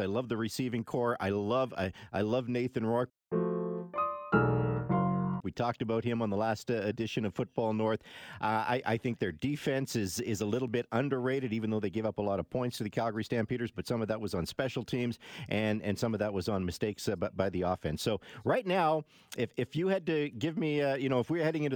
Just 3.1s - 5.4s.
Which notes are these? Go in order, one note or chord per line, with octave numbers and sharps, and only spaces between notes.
F3 A3 F#4
D5 C6 D#6
E1 B1 A3 G#4 E6 F6
F#1 F#2 F5 C6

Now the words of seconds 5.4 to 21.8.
We talked about him on the last uh, edition of Football North. Uh, I, I think their defense is is a little bit underrated, even though they give up a lot of points to the Calgary Stampeders. But some of that was on special teams, and and some of that was on mistakes uh, by, the offense. So right now, if if you had to give me, uh, you know, if we we're heading into